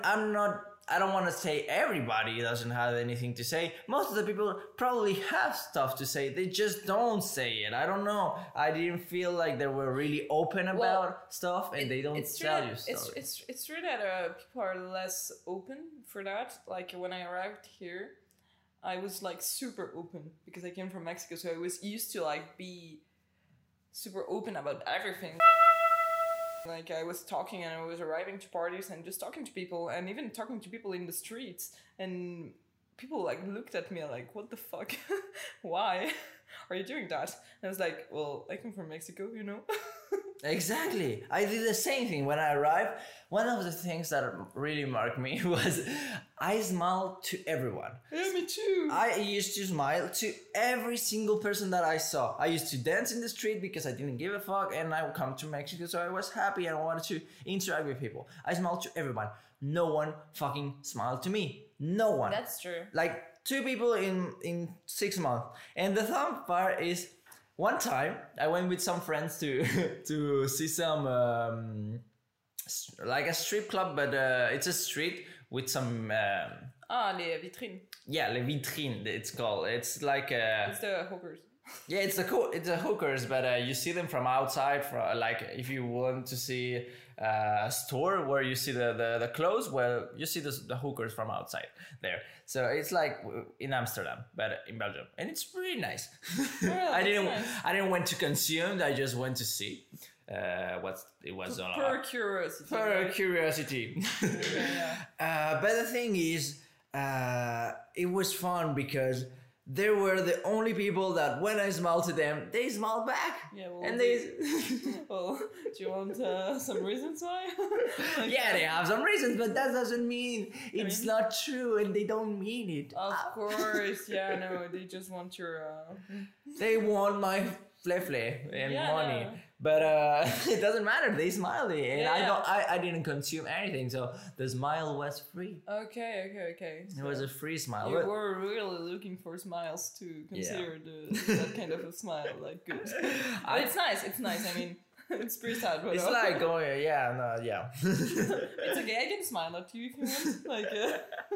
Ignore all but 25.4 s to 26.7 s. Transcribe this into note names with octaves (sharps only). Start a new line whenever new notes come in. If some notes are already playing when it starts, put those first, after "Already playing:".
Already playing: E5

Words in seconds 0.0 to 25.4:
I'm not. I don't want to say everybody doesn't have anything to say. Most of the people probably have stuff to say. They just don't say it. I don't know. I didn't feel like they were really open about Well, stuff, and they don't tell true you that, stories. it's, it's it's true that uh, people are less open for that. Like when I arrived here, I was like super open because I came from Mexico, so I was used to like be super open about everything.